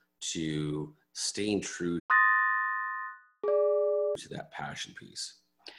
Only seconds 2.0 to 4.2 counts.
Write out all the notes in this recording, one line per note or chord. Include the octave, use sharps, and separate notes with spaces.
C6 D#6 F#6 A6 A#6
G#4 D5